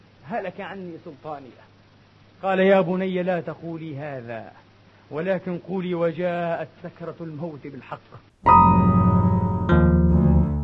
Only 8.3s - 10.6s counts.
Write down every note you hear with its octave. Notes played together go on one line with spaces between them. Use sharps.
F1 G#2 F#3 A#5 B5 D#6
D#2 F3
D2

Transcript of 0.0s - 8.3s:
هلك عني سلطانيه. قال يا بني لا تقولي هذا ولكن قولي وجاءت سكرة الموت بالحق